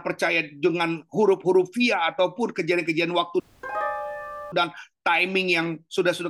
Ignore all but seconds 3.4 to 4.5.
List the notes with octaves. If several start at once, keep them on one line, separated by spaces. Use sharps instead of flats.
C5
G#5
D#5
D5